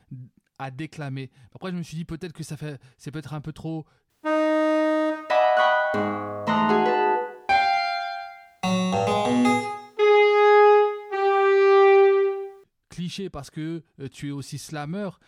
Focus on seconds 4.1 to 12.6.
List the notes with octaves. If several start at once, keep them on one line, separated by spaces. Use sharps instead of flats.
D#4
D#5 E5 F#5 G#5 B5 D6
G5 B5 C#6 D#6 F#6
G#2
E3 A3 A#5 C6 D#6 F#6
F#4 G#4
B4 A5
F5 G5
F#3
G2
G#3
B2
G#4
G#4
G4